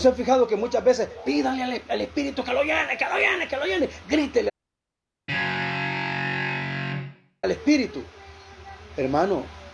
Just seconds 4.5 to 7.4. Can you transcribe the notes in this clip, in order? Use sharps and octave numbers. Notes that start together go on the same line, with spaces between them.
C#3 F#3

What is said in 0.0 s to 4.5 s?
se han fijado que muchas veces pídanle al, Espíritu que lo llene, que lo llene, que lo llene? Grítele